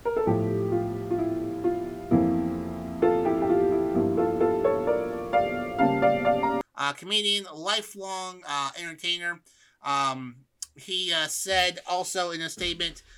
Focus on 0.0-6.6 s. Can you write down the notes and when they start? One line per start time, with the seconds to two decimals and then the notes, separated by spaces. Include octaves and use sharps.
0.05 A#4
0.16 A4
0.26 A2 F3 A3 E4 G4
0.72 F4
1.11 F4
1.18 E4
1.64 F4
2.11 F2 E3 A#3 E4
3.02 F4 A4
3.25 E4 G4
3.42 G4
3.49 F4
3.72 E4
3.94 G2 F3 A#3 E4
4.17 F4 A4
4.40 F4 A4
4.64 A4 C#5
4.87 A#4 D5
5.33 D5 F5
5.78 C#3 G3 A#3 F5 A5
6.02 D5 F5
6.25 D5 F5
6.43 A#5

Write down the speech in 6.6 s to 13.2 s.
uh, comedian, lifelong uh, entertainer. Um, he uh, said also in a statement,